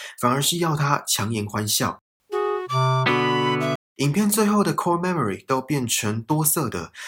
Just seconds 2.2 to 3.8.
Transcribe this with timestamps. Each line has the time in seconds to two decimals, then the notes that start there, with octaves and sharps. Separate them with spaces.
2.32 F#4 G#4
2.69 C3 D6
3.07 B2 D3 B3 F#4 B5
3.60 E5